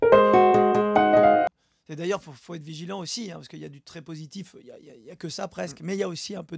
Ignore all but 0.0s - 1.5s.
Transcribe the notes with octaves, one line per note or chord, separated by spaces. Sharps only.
A#4
G#3 C5
F#4
G#3
G#3
D#4 F#5
G#3 D#5
F5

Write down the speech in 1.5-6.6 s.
c'est, c'est d'ailleurs, faut, faut être vigilant aussi, hein, parce qu'il y a du très positif. Il y a, il il que ça presque, mais il y a aussi un peu